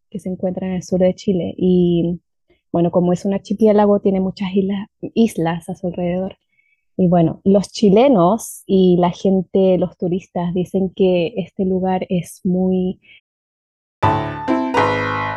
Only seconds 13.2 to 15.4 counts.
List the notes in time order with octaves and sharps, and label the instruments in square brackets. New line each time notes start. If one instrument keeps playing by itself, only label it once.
[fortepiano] D2 A2 B5 [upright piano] A5
[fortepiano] C4 E4
[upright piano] G#1 B4 [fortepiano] A#5 C6